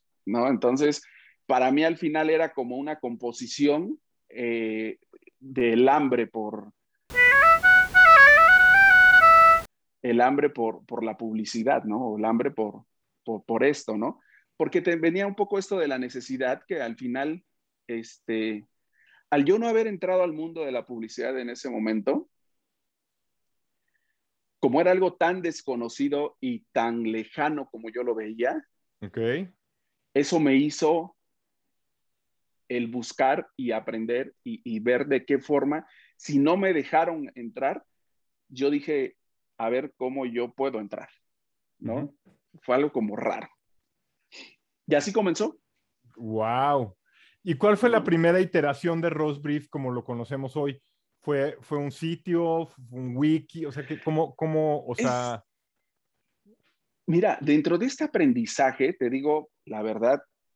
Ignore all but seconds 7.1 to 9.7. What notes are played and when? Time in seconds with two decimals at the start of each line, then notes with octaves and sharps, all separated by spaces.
7.16 B4
7.32 C#5
7.43 E5
7.64 F#5
7.95 F#5
8.06 E5
8.16 C#5
8.27 D5
8.38 E5
8.48 F#5
8.59 F#5
8.74 G5
8.90 F#5
9.12 F#5
9.21 E5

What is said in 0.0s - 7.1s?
¿no? Entonces, para mí al final era como una composición eh, del hambre por,